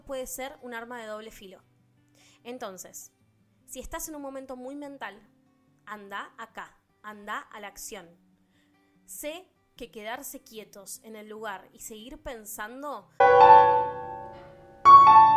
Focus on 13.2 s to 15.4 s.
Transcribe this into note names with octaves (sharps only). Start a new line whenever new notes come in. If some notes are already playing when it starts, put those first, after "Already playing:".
Already playing: B4 C#5 G5
A5
C#6
A5